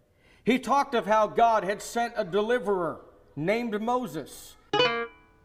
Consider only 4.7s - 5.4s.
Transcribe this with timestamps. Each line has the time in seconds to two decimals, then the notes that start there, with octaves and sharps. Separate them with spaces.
4.73 G#4
4.79 B4
4.85 A#3